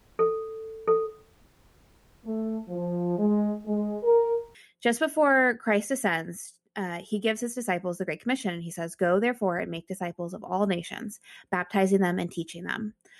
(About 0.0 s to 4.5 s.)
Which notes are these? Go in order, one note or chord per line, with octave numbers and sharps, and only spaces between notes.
A4
A4
A3
F3
G#3
G#3
A#4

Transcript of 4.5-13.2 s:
Just before Christ ascends, uh, he gives his disciples the Great Commission. And he says, Go therefore and make disciples of all nations, baptizing them and teaching them.